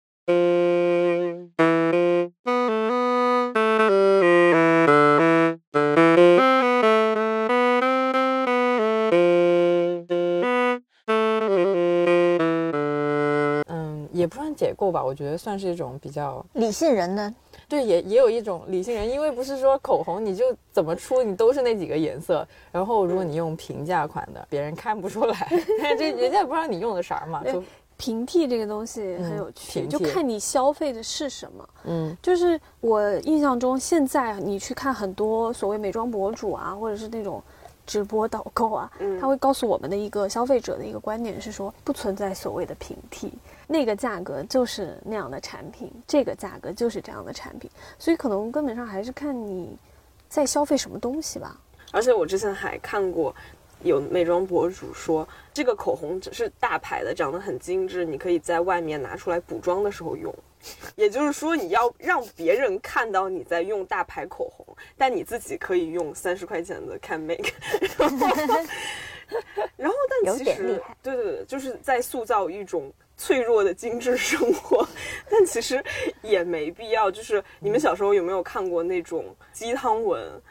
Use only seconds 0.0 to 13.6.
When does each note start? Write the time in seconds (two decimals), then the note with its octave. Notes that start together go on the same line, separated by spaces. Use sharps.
0.29 F3
1.59 E3
1.92 F3
2.47 B3
2.69 A3
2.90 B3
3.55 A3
3.79 A3
3.89 G3
4.22 F3
4.53 E3
4.87 D3
5.19 E3
5.75 D3
5.96 E3
6.17 F3
6.39 C4
6.62 B3
6.82 A3
7.15 A3
7.49 B3
7.82 C4
8.14 C4
8.47 B3
8.79 A3
9.12 F3
10.11 F3
10.43 B3
11.09 A3
11.40 A3
11.49 G3
11.57 F3
11.65 G3
11.74 F3
12.06 F3
12.39 E3
12.73 D3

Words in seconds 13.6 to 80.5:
嗯，也不算解构吧，我觉得算是一种比较理性人的。对，也也有一种理性人，因为不是说口红你就怎么出你都是那几个颜色，然后如果你用平价款的，别人看不出来，这人家不知道你用的啥嘛。就平替这个东西很有趣，就看你消费的是什么。嗯，就是我印象中，现在你去看很多所谓美妆博主啊，或者是那种直播导购啊，他会告诉我们的一个消费者的一个观点是说，不存在所谓的平替，那个价格就是那样的产品，这个价格就是这样的产品，所以可能根本上还是看你在消费什么东西吧。而且我之前还看过。有美妆博主说，这个口红只是大牌的，长得很精致，你可以在外面拿出来补妆的时候用。也就是说，你要让别人看到你在用大牌口红，但你自己可以用三十块钱的 Can Make。然后， 但其实，对对对，就是在塑造一种脆弱的精致生活。但其实也没必要。就是你们小时候有没有看过那种鸡汤文？